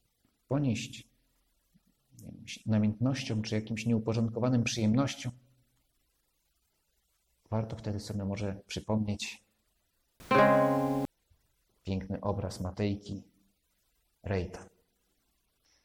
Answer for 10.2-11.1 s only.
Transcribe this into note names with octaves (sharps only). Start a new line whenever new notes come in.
C#3 G#3 C4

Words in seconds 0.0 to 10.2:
ponieść namiętnością czy jakimś nieuporządkowanym przyjemnościom, warto wtedy sobie może przypomnieć